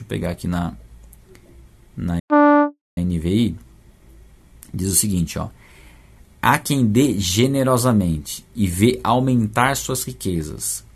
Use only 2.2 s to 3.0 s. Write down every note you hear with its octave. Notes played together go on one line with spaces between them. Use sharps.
D4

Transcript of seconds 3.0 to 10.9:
NVI. Diz o seguinte, ó: Há quem dê generosamente e vê aumentar suas riquezas,